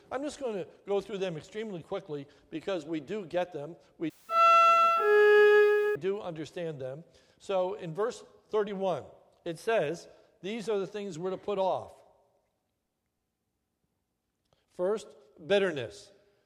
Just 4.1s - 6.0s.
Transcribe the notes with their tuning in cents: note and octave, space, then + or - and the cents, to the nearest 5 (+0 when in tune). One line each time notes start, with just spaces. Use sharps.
E5 +35
G#4 +10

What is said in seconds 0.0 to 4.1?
I'm just going to go through them extremely quickly because we do get them, we